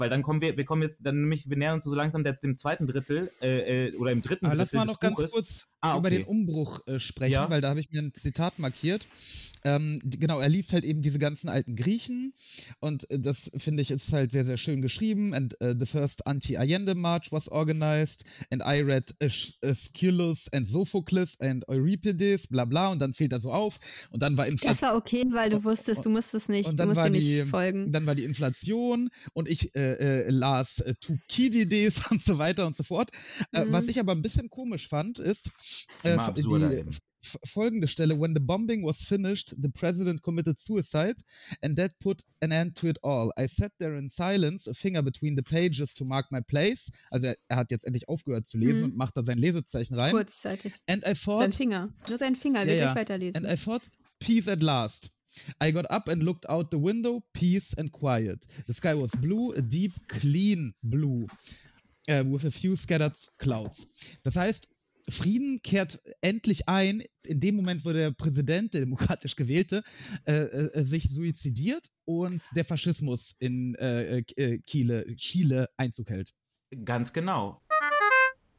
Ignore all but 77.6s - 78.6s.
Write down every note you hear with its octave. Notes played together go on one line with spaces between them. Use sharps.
D#5
D4
D5
G#4
C5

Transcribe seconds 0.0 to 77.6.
Ja. Weil dann kommen wir, wir kommen jetzt, dann nämlich, wir nähern uns so langsam der, dem zweiten Drittel äh, äh, oder im dritten Aber Drittel lass mal noch ganz Buches. kurz Ah, über okay. den Umbruch äh, sprechen, Ja. weil da habe ich mir ein Zitat markiert. Ähm, die, genau, er liest halt eben diese ganzen alten Griechen und äh, das finde ich ist halt sehr, sehr schön geschrieben. And uh, the first anti-Allende march was organized and I read Aesch- Aeschylus and Sophocles and Euripides, bla bla und dann zählt er so auf und dann war Das Inflation. war okay, weil du wusstest, du musstest nicht, Und du dann musst war, dir nicht die, folgen. dann war die Inflation und ich äh, äh, las äh, Thukydides und so weiter und so fort. Äh, Mhm. was ich aber ein bisschen komisch fand, ist äh, die folgende Stelle. When the bombing was finished, the president committed suicide and that put an end to it all. I sat there in silence, a finger between the pages to mark my place. Also er, er hat jetzt endlich aufgehört zu lesen Mhm. und macht da sein Lesezeichen rein. Kurzzeitig. And I Sein thought, Finger. Nur sein Finger, Ja, will ja. ich weiterlesen. And I thought, peace at last. I got up and looked out the window, peace and quiet. The sky was blue, a deep, clean blue, uh, with a few scattered clouds. Das heißt, Frieden kehrt endlich ein, in dem Moment, wo der Präsident, der demokratisch gewählte, äh, äh, sich suizidiert und der Faschismus in äh, äh, Chile, Chile Einzug hält. Ganz genau.